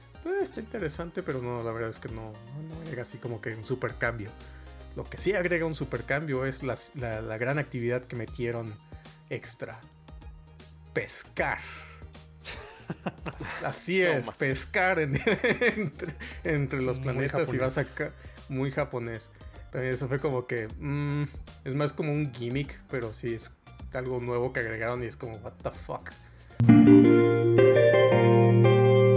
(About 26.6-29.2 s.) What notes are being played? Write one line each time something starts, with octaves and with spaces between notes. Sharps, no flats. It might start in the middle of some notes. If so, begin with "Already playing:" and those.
Already playing: A#2
A#3 D4
D4 G4
F4 A#4
G4 C5
A#4 D5
G4 C5
A#2 G3 F4 A#4
G4 C5